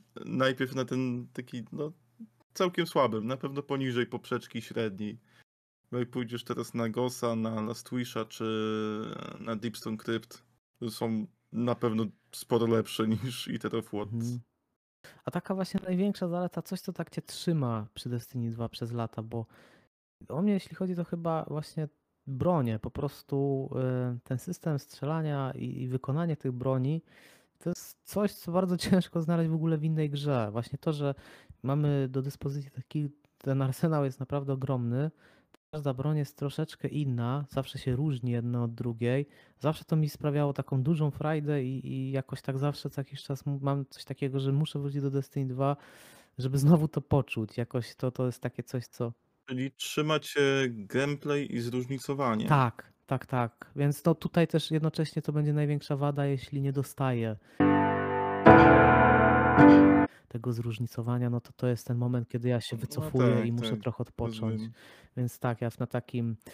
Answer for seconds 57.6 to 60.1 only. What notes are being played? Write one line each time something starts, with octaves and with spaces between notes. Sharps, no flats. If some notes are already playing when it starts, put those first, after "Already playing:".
Already playing: G2 D3 B3
E1 D2 D3 B3 E4
G2 D3 B3 D4